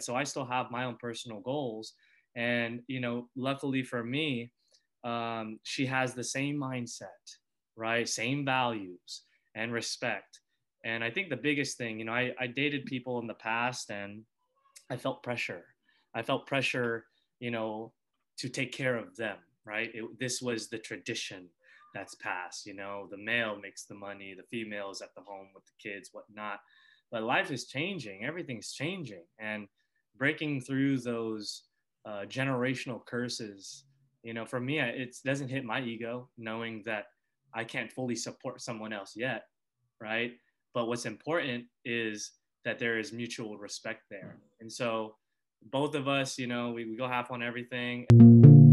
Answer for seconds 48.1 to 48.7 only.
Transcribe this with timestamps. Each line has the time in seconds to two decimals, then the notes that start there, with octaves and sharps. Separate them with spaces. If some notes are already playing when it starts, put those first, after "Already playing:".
Already playing: A#2
48.20 A#3
48.43 D3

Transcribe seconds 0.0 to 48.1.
So I still have my own personal goals. And, you know, luckily for me, um, she has the same mindset, right? Same values and respect. And I think the biggest thing, you know, I, I dated people in the past and I felt pressure. I felt pressure you know, to take care of them, right? It, this was the tradition that's passed, you know, the male makes the money, the female is at the home with the kids, whatnot. But life is changing, everything's changing. And breaking through those uh, generational curses, you know, for me, it doesn't hit my ego knowing that I can't fully support someone else yet, right? But what's important is that there is mutual respect there. And so, both of us, you know, we, we go half on everything.